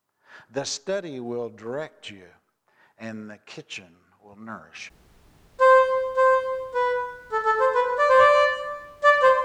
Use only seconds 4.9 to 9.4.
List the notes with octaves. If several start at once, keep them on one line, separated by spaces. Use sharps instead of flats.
C5
C5
B4
A4
A4
C5
B4
D5
C5
D5
D5
C5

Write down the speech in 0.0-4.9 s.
The study will direct you. And the kitchen will nourish